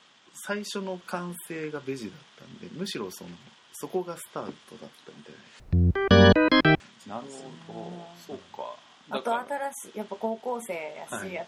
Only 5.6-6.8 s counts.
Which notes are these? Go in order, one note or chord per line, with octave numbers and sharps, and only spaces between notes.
F2
G4
F#2 G3 A#3 D5 F#6 G#6
D#4 B4
C4 D#4 C6 G#6
D#3 G4 E5 G5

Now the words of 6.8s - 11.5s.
ななる感じ。ですほど。そうか。あと新しいやっぱ高校生やし、はい。